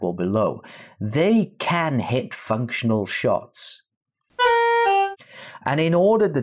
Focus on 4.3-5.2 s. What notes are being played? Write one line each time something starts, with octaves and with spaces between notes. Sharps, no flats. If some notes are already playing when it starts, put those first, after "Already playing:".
B4
A#4
G4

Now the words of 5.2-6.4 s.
And in order to